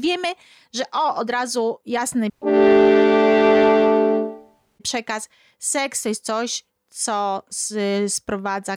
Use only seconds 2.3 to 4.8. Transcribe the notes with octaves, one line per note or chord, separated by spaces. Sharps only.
A3 D4 G4